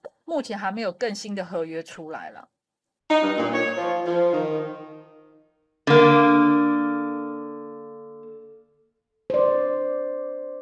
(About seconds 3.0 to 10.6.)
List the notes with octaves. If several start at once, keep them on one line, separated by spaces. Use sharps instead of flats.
D#4
G2
A#2
C#5
F3
F3
D#3
D3 A#3
C5 D5